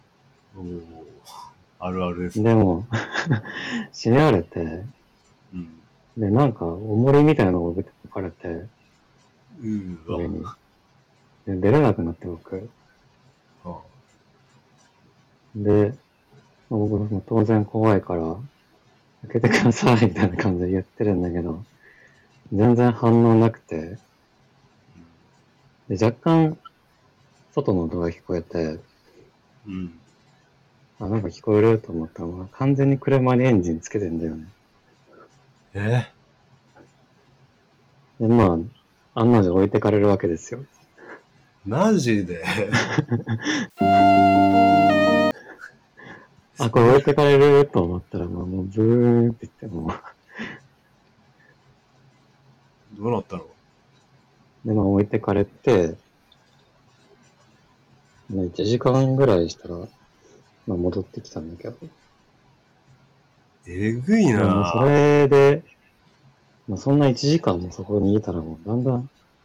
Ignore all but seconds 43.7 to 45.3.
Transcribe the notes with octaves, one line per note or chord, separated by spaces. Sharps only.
G2 F5
D4
G2
D4
A#3 F5
D#3
A#3 D#5
A#3